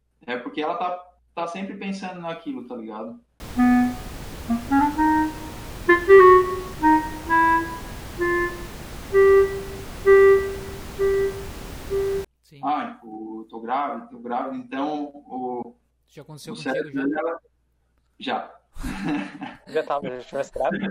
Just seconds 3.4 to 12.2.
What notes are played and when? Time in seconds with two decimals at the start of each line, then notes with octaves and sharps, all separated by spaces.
3.57 B3
4.49 A#3
4.71 C#4
4.81 D4
4.97 D#4
5.89 F4
6.09 G4
6.19 F#4
6.82 D#4
7.28 E4
8.20 F4
9.13 G4
10.06 G4
10.99 G4
11.91 G4